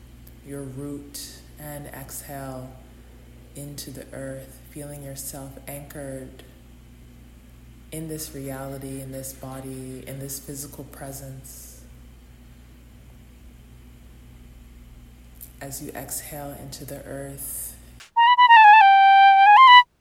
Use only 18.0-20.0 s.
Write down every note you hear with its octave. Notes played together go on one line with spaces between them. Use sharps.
A#5
B5
B5
A#5
A5
G#5
A5
G5
G#5
C6
B5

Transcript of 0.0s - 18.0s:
your root, and exhale into the earth, feeling yourself anchored in this reality, in this body, in this physical presence. As you exhale into the earth,